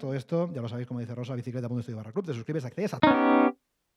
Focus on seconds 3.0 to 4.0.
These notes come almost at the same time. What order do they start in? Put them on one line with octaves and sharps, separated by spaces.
D#4 C#4 B3 G4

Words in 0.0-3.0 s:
Todo esto, ya lo sabéis, como dice Rosa, bicicleta.estudio barra club, te suscribes, accedes a